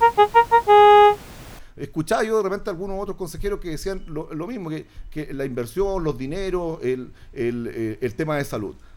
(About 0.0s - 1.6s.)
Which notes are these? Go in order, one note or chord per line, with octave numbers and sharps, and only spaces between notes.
A#4
G#4
A#4
A#4
G#4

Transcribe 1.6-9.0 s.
Escuchaba yo de repente algunos otros consejeros que decían lo, lo mismo, que, que la inversión, los dineros, el, el, eh, el tema de salud.